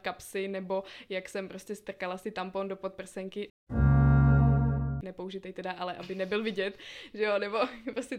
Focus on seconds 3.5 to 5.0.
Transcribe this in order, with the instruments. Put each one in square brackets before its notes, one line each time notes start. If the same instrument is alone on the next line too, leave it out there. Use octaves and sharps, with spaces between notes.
[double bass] C#2 A#3